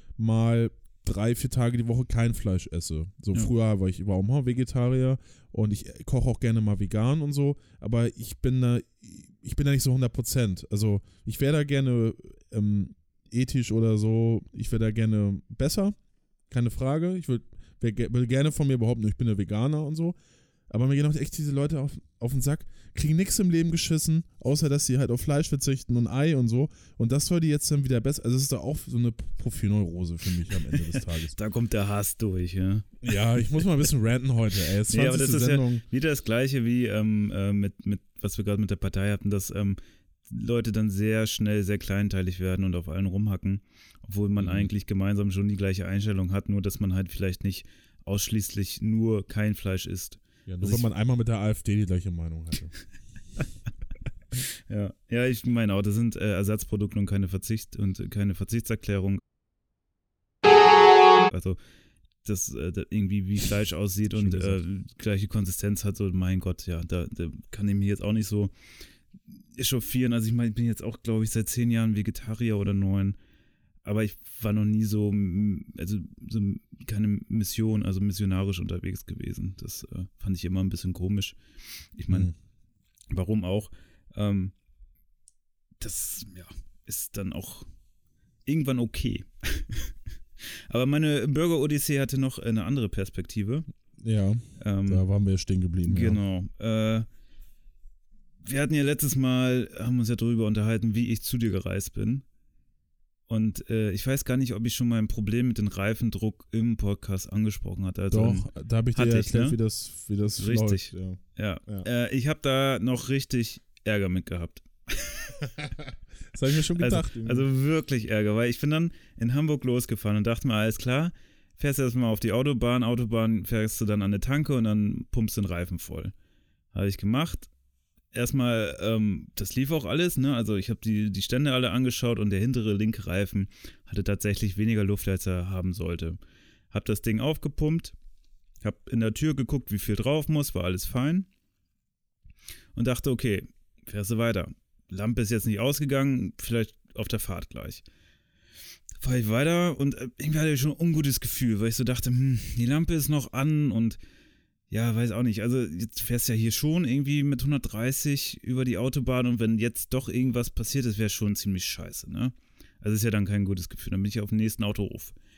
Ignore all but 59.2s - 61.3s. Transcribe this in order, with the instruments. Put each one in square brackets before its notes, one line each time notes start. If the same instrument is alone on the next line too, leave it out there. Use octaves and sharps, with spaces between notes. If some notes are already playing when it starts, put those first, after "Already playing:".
[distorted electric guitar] F#3 [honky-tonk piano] G#4 [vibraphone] A4 G#5 A5 [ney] F#5